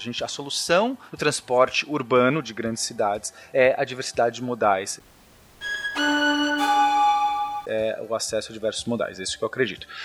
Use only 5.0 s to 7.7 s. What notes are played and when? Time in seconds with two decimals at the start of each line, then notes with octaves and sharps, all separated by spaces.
5.61 G#6
5.96 D4 F#6
6.59 G#5 D6